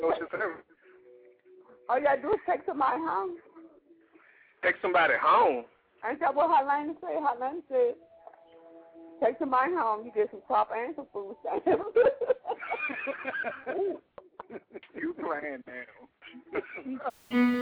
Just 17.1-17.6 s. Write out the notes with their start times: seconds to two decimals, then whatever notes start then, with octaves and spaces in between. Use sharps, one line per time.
17.32 B3